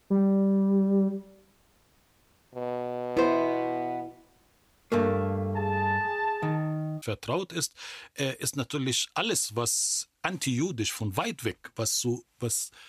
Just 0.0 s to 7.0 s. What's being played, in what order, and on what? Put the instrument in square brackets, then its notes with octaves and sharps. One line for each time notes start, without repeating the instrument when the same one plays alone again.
[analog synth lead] G3
[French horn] B2
[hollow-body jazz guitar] B3 C5 [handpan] E4
[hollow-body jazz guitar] G2 A3 A#3
[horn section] G#4 A5
[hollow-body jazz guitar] D#3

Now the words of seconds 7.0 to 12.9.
vertraut ist, äh, ist natürlich alles, was antijüdisch von weit weg, was so, was